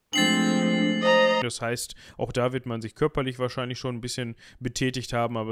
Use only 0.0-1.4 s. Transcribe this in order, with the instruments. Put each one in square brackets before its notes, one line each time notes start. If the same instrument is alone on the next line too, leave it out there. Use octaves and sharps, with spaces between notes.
[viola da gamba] F3 G#3 A3 [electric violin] C4 [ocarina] D4 [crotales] A6 C7 F#7
[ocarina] C5 [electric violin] D#5 A#5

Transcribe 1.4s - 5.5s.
Das heißt, auch da wird man sich körperlich wahrscheinlich schon ein bisschen betätigt haben, aber